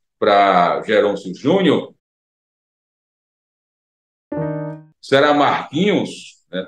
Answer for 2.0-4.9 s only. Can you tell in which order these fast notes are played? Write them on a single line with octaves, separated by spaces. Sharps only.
D4 D#3 D#4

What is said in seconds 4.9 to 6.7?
Será Marquinhos?